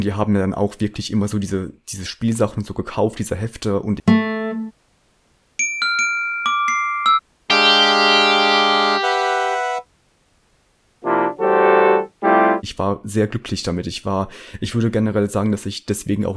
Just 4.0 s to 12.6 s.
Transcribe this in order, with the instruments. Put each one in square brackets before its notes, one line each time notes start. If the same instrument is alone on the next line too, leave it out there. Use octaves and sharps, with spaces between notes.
[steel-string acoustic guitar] A3
[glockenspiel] D7
F6
D7
D6
C7
E6
[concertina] G#3 D4 F5 [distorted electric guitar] G4
[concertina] B4 E5 F#5
[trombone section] C3 F3 A#3 D4 E4 F4
A1 G3 F#4 G4 A4 C5
G3 A3 C4 E4 F4 G4